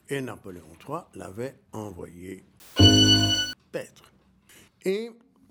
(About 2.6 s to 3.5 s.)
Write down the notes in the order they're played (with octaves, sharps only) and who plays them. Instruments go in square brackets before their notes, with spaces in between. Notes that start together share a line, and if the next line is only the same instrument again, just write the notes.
[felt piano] G#1 [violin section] F#6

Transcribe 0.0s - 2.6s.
Et Napoléon III l'avait envoyé